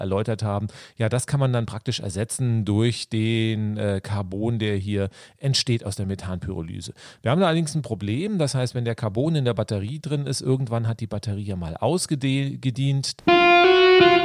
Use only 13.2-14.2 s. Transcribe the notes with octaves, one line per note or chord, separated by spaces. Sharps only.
F4
F#4
F4